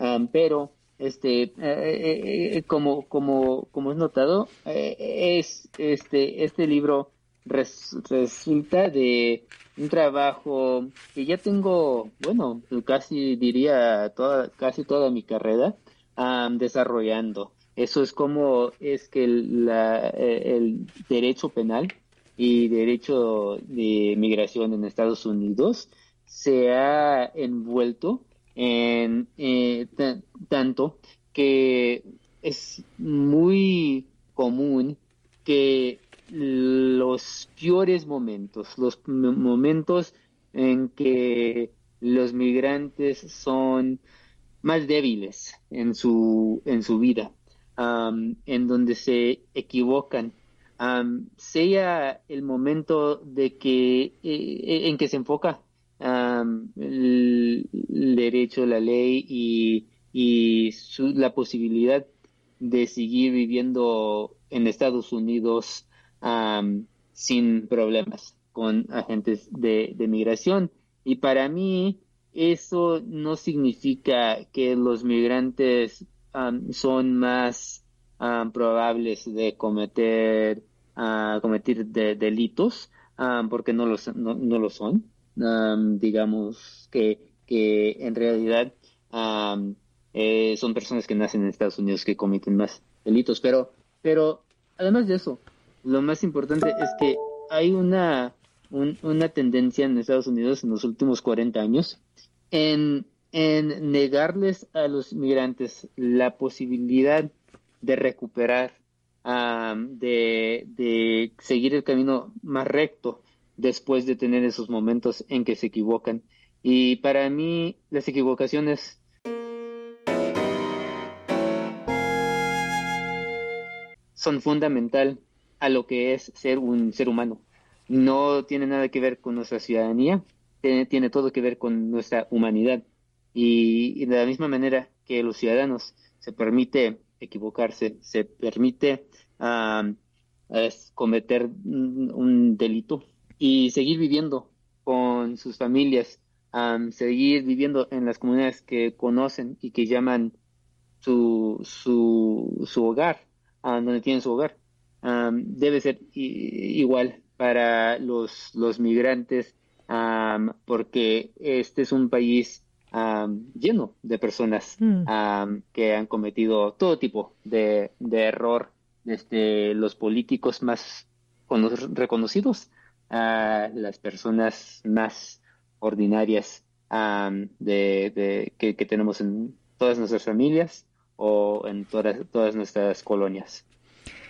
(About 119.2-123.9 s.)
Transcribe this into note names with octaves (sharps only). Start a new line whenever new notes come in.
A#3
F3 G#3 B3 C#4 E4
F#2 D#3 G3 B3 D#5
E3 F#3 A3 C4 C#4 E4
F1 F2 C4 A#4 F5 G#5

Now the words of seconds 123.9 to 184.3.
son fundamental a lo que es ser un ser humano. No tiene nada que ver con nuestra ciudadanía, tiene, todo que ver con nuestra humanidad. Y, de la misma manera que los ciudadanos se permite equivocarse, se permite cometer un delito, y seguir viviendo con sus familias, seguir viviendo en las comunidades que conocen y que llaman su, su, su hogar, donde tienen su hogar. debe ser igual para los, los migrantes, porque este es un país lleno de personas mm. que han cometido todo tipo de, de error, desde los políticos más reconocidos a las personas más ordinarias de, que, tenemos en todas nuestras familias o en todas, todas nuestras colonias.